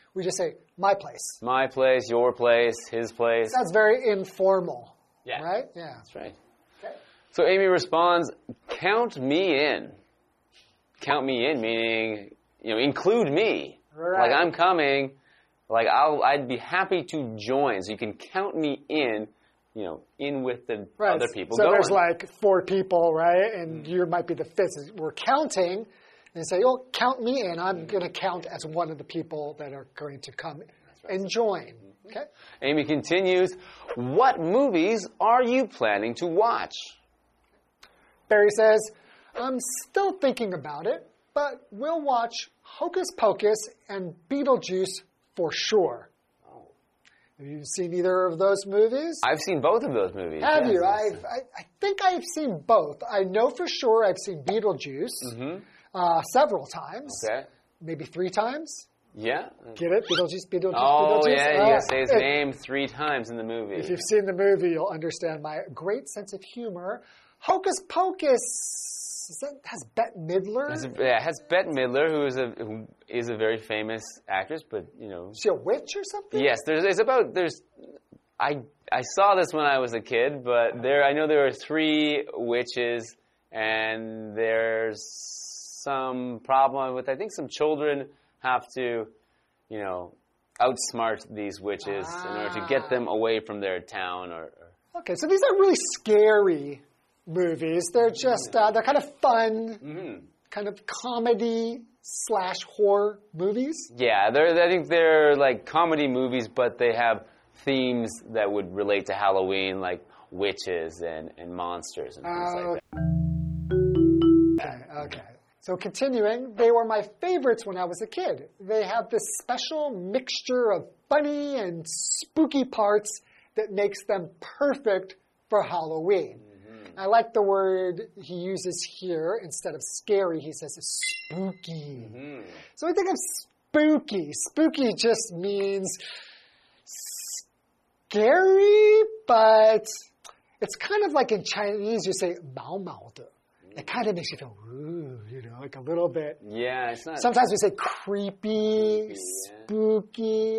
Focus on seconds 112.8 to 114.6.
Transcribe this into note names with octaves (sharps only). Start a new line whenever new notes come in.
D#2 C#3 E3
D#2 C#3 E3 F#4
E4
E4